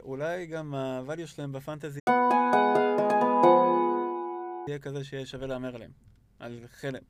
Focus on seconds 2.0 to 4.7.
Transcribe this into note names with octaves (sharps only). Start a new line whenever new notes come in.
B3 F#5
B3 G#5
G#3 F#5
G#3 F5
G#3
G#5
B3
F3 F#5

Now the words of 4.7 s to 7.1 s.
יהיה כזה שיהיה שווה להמר עליהם. על חלק,